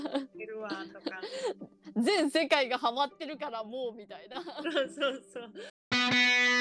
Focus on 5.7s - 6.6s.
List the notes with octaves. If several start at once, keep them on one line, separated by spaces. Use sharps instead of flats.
B3
B3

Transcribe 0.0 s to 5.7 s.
してるわとか。全世界がハマってるからもうみたいな。そうそうそう。